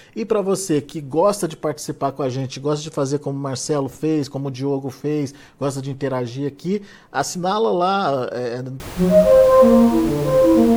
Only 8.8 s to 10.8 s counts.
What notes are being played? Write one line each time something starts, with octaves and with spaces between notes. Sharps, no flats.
F#3
D#5
C5
C5
A#3
E4
D3
C5
E4
A#3